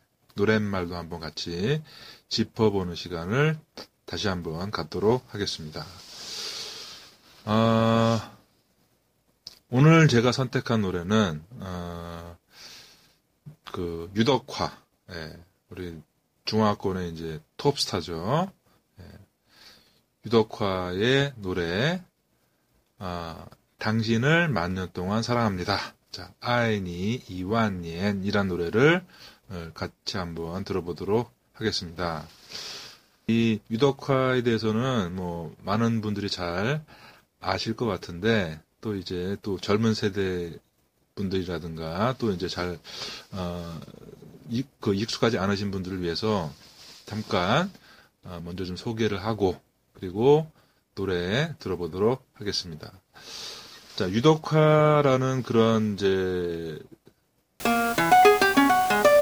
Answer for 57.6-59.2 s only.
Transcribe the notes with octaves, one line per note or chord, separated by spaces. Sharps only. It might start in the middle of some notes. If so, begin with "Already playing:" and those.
A#3
E3
F#5
G#4
G4
C#4
F#5
G#3
D5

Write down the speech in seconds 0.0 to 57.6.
노랫말도 한번 같이 짚어보는 시간을 다시 한번 갖도록 하겠습니다. 어, 오늘 제가 선택한 노래는 어, 그 유덕화 예, 우리 중화권의 이제 톱스타죠. 예, 유덕화의 노래 아, 당신을 만년 동안 사랑합니다. 자, 아이니 이완니엔이란 노래를 어, 같이 한번 들어보도록 하겠습니다. 이 유덕화에 대해서는 뭐 많은 분들이 잘 아실 것 같은데 또 이제 또 젊은 세대 분들이라든가 또 이제 잘 어, 익, 그 익숙하지 않으신 분들을 위해서 잠깐 어, 먼저 좀 소개를 하고 그리고 노래 들어보도록 하겠습니다. 자, 유덕화라는 그런 이제